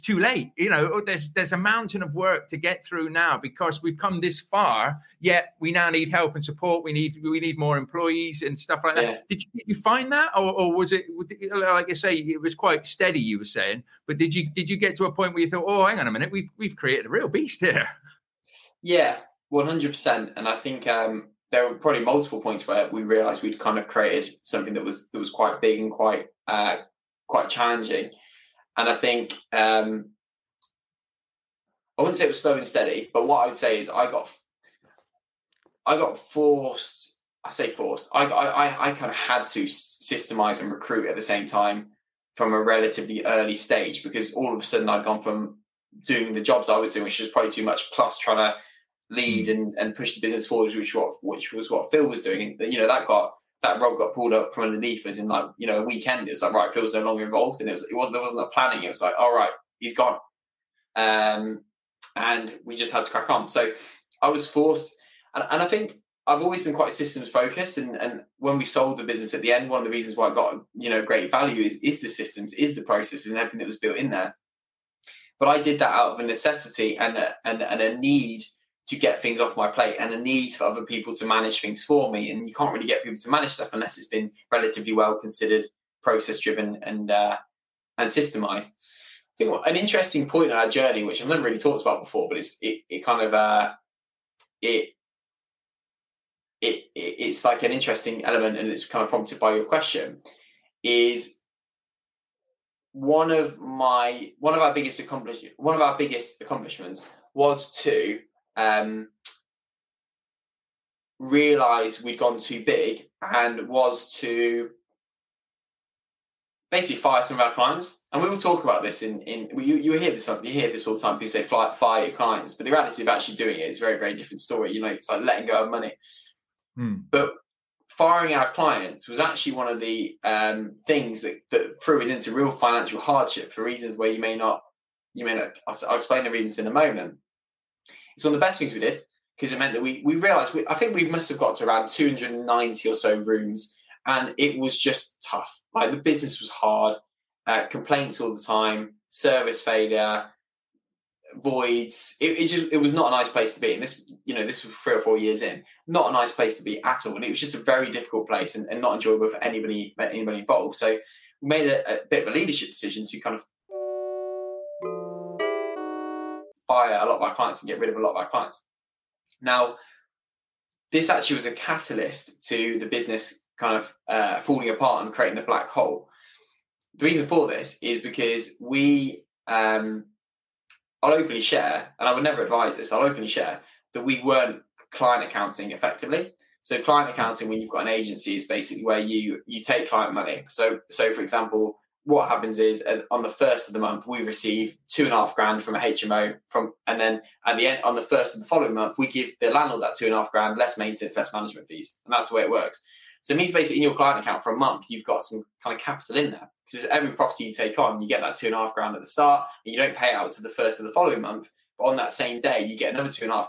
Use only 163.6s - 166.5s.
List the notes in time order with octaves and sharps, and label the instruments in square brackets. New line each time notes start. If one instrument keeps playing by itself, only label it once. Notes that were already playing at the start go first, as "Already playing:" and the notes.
[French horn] F#4 [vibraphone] D5
[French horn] F3 [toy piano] F#4 A4
[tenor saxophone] E4 [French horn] G4 [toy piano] G#4 C5
[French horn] D#4 [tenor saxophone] F#4